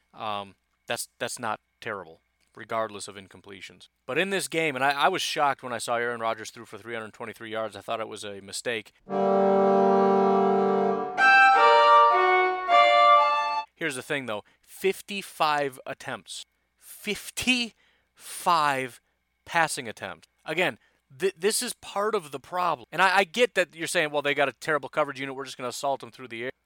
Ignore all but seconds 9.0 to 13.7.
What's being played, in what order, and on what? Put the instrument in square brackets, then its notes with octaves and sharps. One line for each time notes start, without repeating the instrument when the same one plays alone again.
[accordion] D3 G3 A#3
[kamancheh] G5 E6
A#4 D5
F#4
D5 F5
A5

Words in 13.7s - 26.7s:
Here's the thing, though 55 attempts. 55 passing attempts. Again, th- this is part of the problem. And I, I get that you're saying, well, they got a terrible coverage unit. We're just going to assault them through the air.